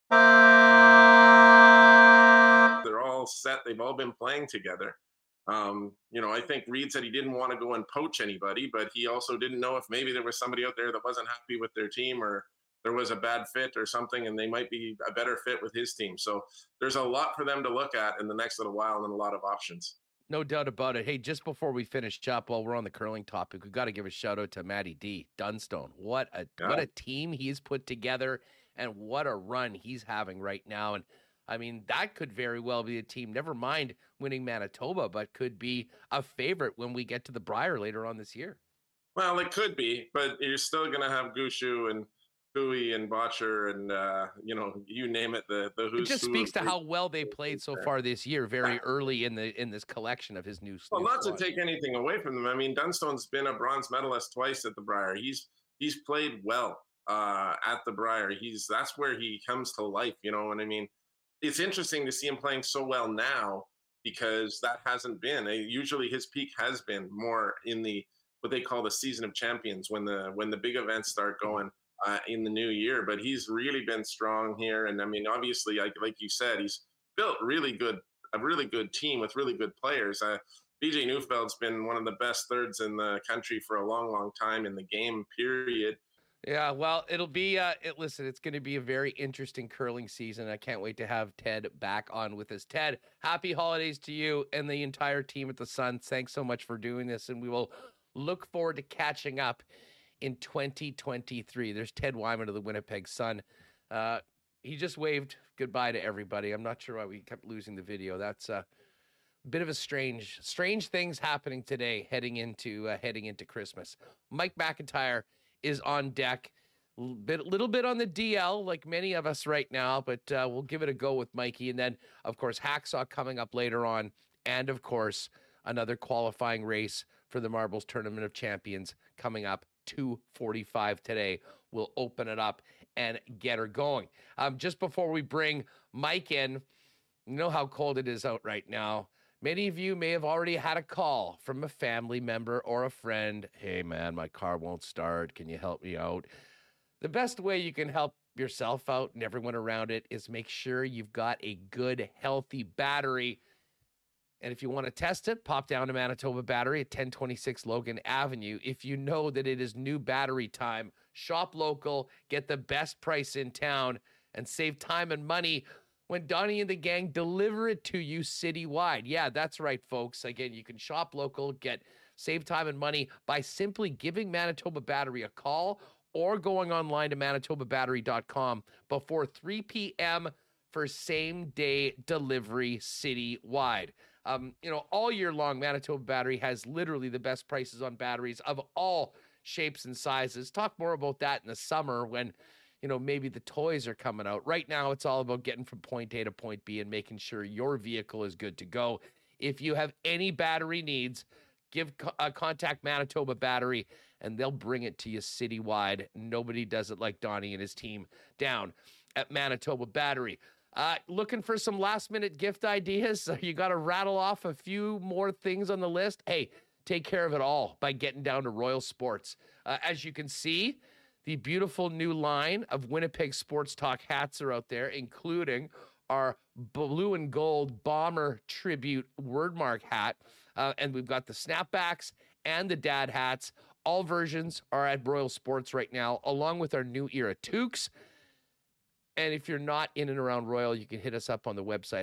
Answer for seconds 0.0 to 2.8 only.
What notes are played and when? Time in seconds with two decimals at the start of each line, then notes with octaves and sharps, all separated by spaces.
0.11 A#3 C5 E5 A#5 D6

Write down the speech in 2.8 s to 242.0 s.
They're all set. They've all been playing together. Um, you know, I think Reid said he didn't want to go and poach anybody, but he also didn't know if maybe there was somebody out there that wasn't happy with their team or there was a bad fit or something, and they might be a better fit with his team. So there's a lot for them to look at in the next little while and a lot of options. No doubt about it. Hey, just before we finish up, while we're on the curling topic, we got to give a shout out to Matty D Dunstone. What a yeah. what a team he's put together, and what a run he's having right now. And I mean, that could very well be a team, never mind winning Manitoba, but could be a favorite when we get to the Brier later on this year. Well, it could be, but you're still going to have Gushue and Hui and Bottcher and uh, you know you name it. The the who's it just speaks to how well they played so far this year, very early in the in this collection of his new. Stuff. Well, new not squad. to take anything away from them. I mean, Dunstone's been a bronze medalist twice at the Brier. He's he's played well uh, at the Brier. He's that's where he comes to life. You know and I mean? it's interesting to see him playing so well now because that hasn't been. Usually, his peak has been more in the what they call the season of champions when the when the big events start going uh, in the new year. But he's really been strong here, and I mean, obviously, like like you said, he's built really good a really good team with really good players. Uh, BJ Neufeld's been one of the best thirds in the country for a long, long time in the game. Period. Yeah, well, it'll be. Uh, it, listen, it's going to be a very interesting curling season. I can't wait to have Ted back on with us. Ted, happy holidays to you and the entire team at the Sun. Thanks so much for doing this, and we will look forward to catching up in 2023. There's Ted Wyman of the Winnipeg Sun. Uh, he just waved goodbye to everybody. I'm not sure why we kept losing the video. That's a bit of a strange, strange things happening today, heading into uh, heading into Christmas. Mike McIntyre is on deck. A bit, little bit on the DL, like many of us right now, but uh, we'll give it a go with Mikey. And then, of course, Hacksaw coming up later on. And of course, another qualifying race for the Marbles Tournament of Champions coming up 245 today. We'll open it up and get her going. Um, just before we bring Mike in, you know how cold it is out right now. Many of you may have already had a call from a family member or a friend. Hey, man, my car won't start. Can you help me out? The best way you can help yourself out and everyone around it is make sure you've got a good, healthy battery. And if you want to test it, pop down to Manitoba Battery at 1026 Logan Avenue. If you know that it is new battery time, shop local, get the best price in town, and save time and money when Donnie and the gang deliver it to you citywide. Yeah, that's right, folks. Again, you can shop local, get save time and money by simply giving Manitoba Battery a call or going online to manitobabattery.com before 3 p.m. for same day delivery citywide. Um, you know, all year long, Manitoba Battery has literally the best prices on batteries of all shapes and sizes. Talk more about that in the summer when you know, maybe the toys are coming out. Right now, it's all about getting from point A to point B and making sure your vehicle is good to go. If you have any battery needs, give uh, contact Manitoba Battery and they'll bring it to you citywide. Nobody does it like Donnie and his team down at Manitoba Battery. Uh, looking for some last minute gift ideas? You got to rattle off a few more things on the list. Hey, take care of it all by getting down to Royal Sports. Uh, as you can see, the beautiful new line of Winnipeg Sports Talk hats are out there, including our blue and gold bomber tribute wordmark hat. Uh, and we've got the snapbacks and the dad hats. All versions are at Royal Sports right now, along with our new era toques. And if you're not in and around Royal, you can hit us up on the website